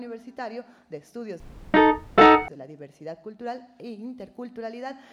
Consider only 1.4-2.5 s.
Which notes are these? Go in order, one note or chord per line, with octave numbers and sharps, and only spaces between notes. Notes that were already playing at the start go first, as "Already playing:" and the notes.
D#4 A4
D#4 A4 F#5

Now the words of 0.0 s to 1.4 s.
Universitario de Estudios